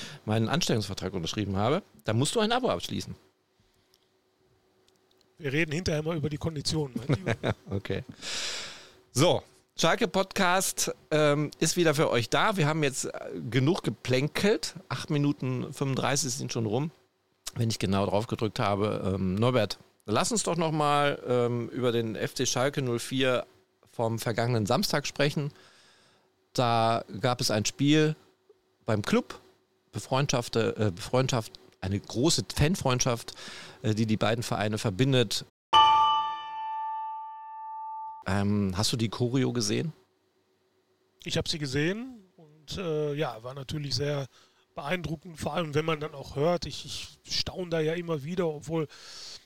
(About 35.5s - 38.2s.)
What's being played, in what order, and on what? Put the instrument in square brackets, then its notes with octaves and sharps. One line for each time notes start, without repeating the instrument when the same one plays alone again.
[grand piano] A5 D6 F#7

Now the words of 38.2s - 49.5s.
Ähm, hast du die Choreo gesehen? Ich habe sie gesehen und äh, ja, war natürlich sehr beeindruckend, vor allem wenn man dann auch hört. Ich, ich staune da ja immer wieder, obwohl,